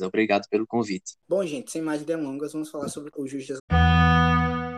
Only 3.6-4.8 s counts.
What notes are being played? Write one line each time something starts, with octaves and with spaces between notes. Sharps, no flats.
E2 B3